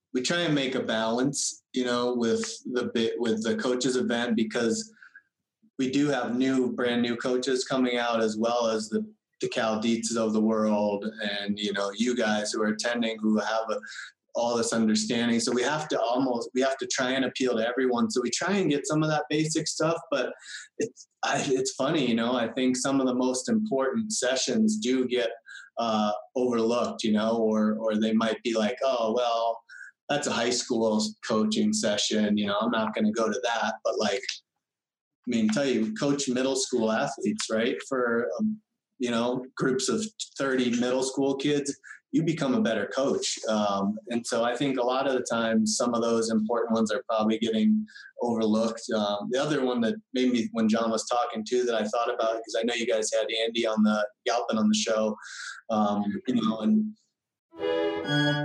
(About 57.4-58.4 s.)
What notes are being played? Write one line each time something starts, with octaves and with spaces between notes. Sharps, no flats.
E4 G#4 B4 D5
D3 D4 F#6 G#6